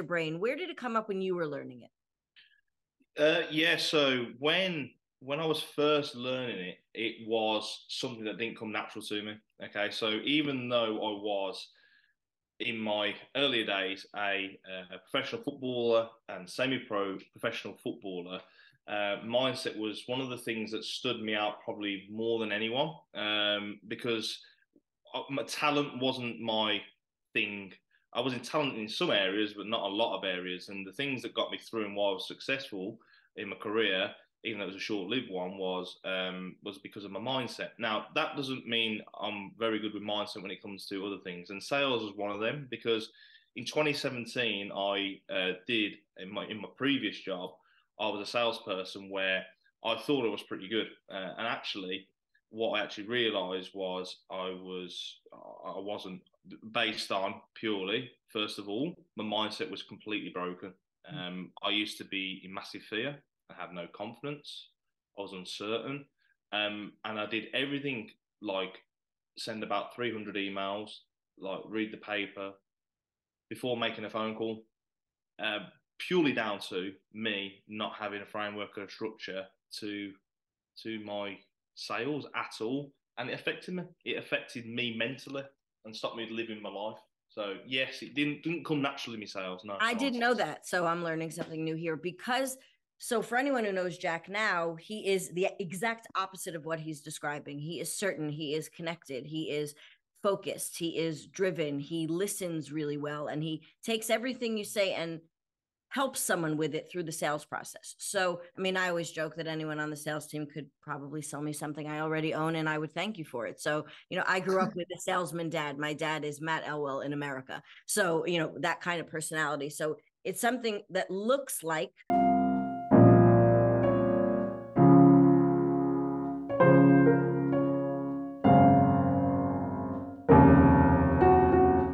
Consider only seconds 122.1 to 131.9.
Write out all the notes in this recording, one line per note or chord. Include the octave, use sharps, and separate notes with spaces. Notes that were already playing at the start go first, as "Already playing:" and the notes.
Already playing: C2 C3 F3 F5
C2 A#2 F3 D#5
C#5
C#2 C#3 F3
C#5
C#2 C#3 F3 C5
A#4
C#5
G#1 F#2 C#3 F5
F1 D#2 C#3 A#4
F#4
F#4